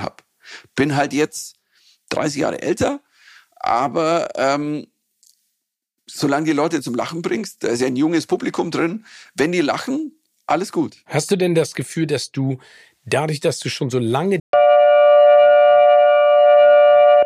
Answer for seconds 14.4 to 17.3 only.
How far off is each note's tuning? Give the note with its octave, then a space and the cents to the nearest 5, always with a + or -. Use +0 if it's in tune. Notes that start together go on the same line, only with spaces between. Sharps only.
D5 +0 F5 +45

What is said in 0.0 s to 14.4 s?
habe. Bin halt jetzt 30 Jahre älter, aber ähm, solange die Leute zum Lachen bringst, da ist ja ein junges Publikum drin, wenn die lachen, alles gut. Hast du denn das Gefühl, dass du dadurch, dass du schon so lange